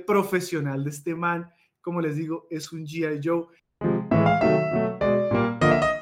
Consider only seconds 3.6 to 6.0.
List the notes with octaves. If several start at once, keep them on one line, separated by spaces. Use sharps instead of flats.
C3 F3 G#3
A2 E3 G#3 E5
F5
C3 D#3 F#3 A3 E5
B2 F#3 A3
B2 G#3 D5
A#2 G3 A#3
D3 F3 A#3 D#5
E5
D#5